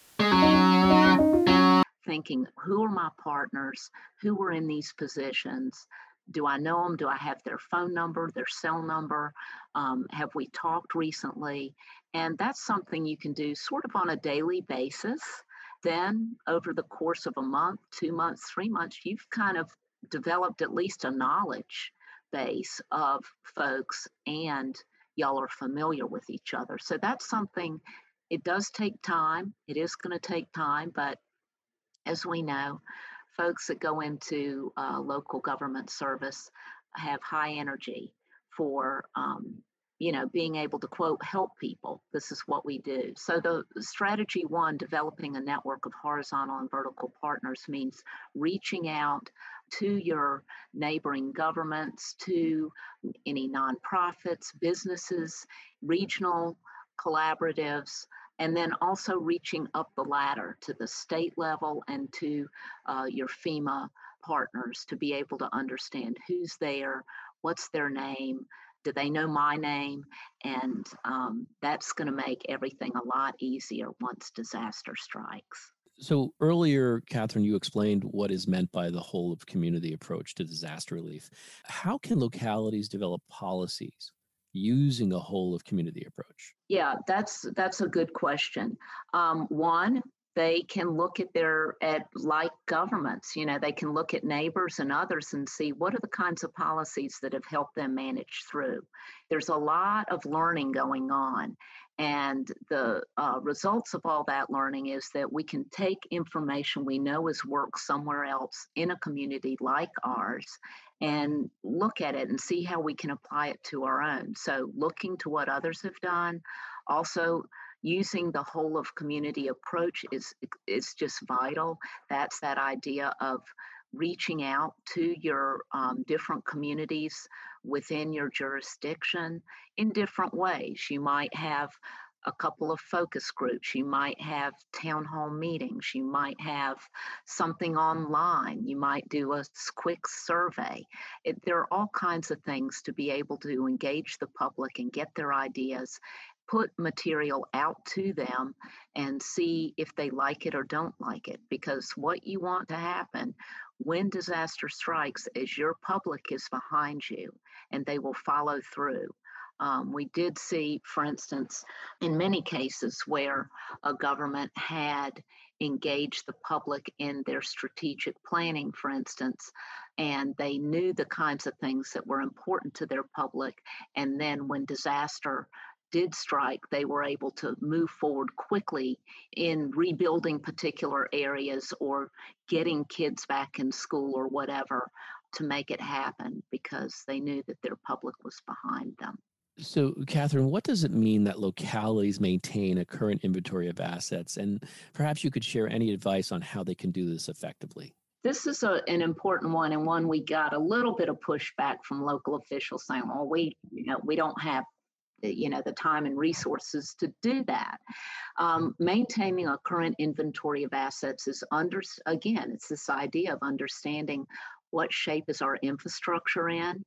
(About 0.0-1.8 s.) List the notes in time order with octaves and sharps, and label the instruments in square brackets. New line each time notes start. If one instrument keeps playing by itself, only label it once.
[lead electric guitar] G#3
[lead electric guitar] F#3 [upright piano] C#4
[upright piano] D#4
C#4
C#4
D#4
C#4
D#4
F4
[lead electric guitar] F#3 [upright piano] C#4